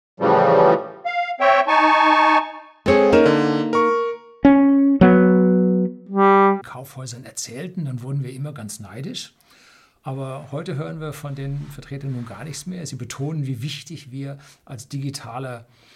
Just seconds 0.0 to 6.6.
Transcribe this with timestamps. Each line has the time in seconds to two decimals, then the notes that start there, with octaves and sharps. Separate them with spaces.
0.20 A2 C#3 E3 F3 G3
1.06 F5
1.40 C4 C#5 E5 G5
1.68 D#4 G#5 A5 C#6
2.86 G#3 C4 G#4 A4 C#5
3.12 A#3 C#4 D#4 A#4 E7
3.26 D3
3.73 A#4 C#6
4.45 C#4
5.01 F#3 B3
6.09 G3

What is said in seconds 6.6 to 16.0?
Kaufhäusern erzählten, dann wurden wir immer ganz neidisch. Aber heute hören wir von den Vertretern nun gar nichts mehr. Sie betonen, wie wichtig wir als digitaler